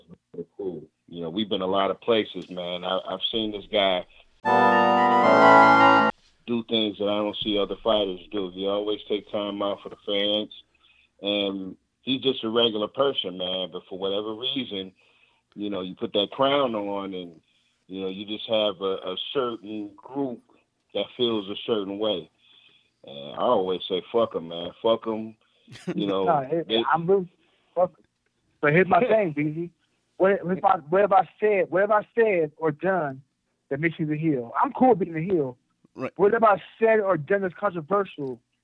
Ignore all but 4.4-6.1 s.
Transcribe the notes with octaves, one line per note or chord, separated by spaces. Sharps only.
A#2 G3 B3 A5
A#5
B5
B5
A2 E3 A3 C#4 C6
B5
C6
A#5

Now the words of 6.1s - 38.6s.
do things that i don't see other fighters do. He always take time out for the fans and he's just a regular person man. But for whatever reason you know you put that crown on and you know you just have a, a certain group that feels a certain way and i always say fuck them man fuck them you know, No, it, they- I'm really fuck it. But here's my thing, BZ. What, what, have I, what have I said? What have I said or done that makes you the heel? I'm cool being the heel. Right. What have I said or done that's controversial